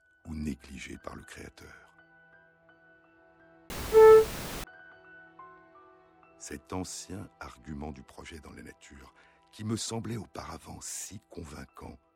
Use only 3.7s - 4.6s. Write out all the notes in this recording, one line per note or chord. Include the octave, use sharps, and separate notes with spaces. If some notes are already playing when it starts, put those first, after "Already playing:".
A4